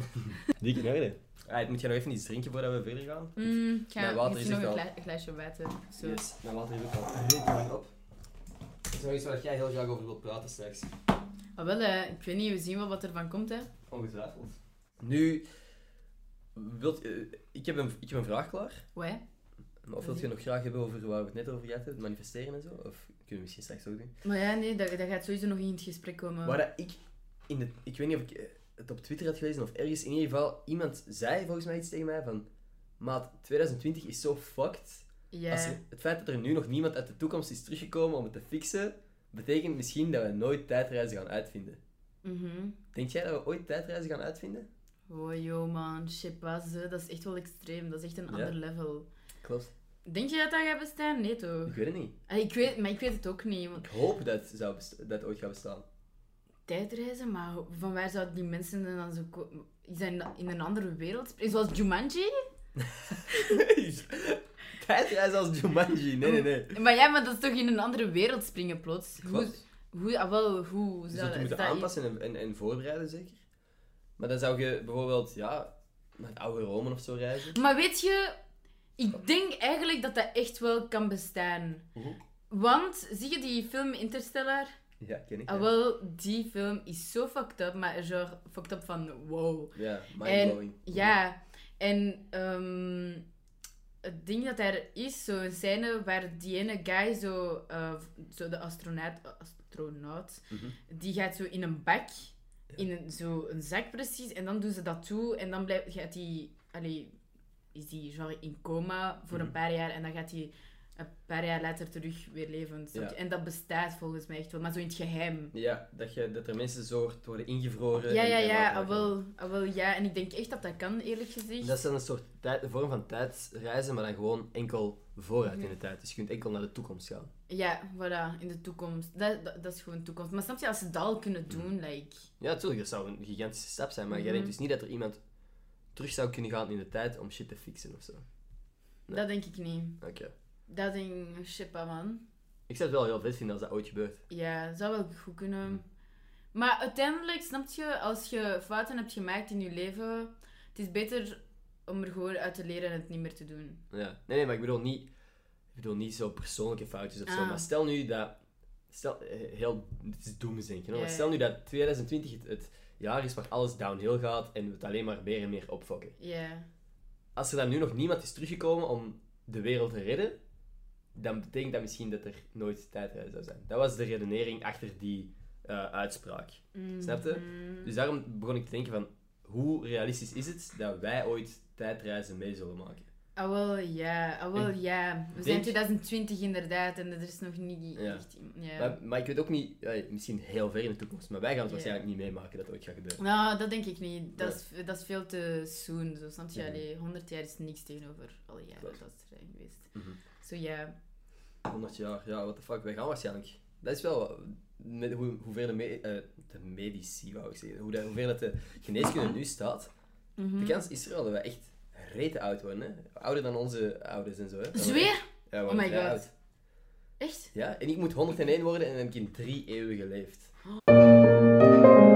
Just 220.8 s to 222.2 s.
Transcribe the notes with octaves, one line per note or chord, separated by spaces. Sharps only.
A#2 D5
A#3
C3 D#5
C5
G#3